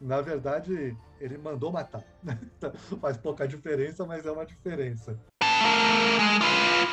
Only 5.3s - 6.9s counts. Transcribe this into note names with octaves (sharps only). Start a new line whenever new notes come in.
B4 A5
A3 A#4
G#3
F4 B4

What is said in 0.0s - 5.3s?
Na verdade, ele mandou matar. Faz pouca diferença, mas é uma diferença.